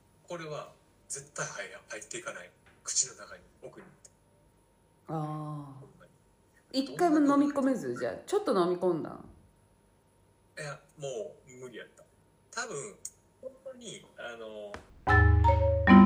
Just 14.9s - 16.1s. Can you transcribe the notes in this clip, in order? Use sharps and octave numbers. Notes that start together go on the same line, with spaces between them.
D#2 G#2 G#5 E6 A6
C#5 A#5
G3 B3 C4 E4 F4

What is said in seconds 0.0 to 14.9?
これは絶対入入っていかない。口の中に奥に。ああ一回も飲み込めず？じゃあちょっと飲み込んだん？いやもう無理やった。多分ほんまにあの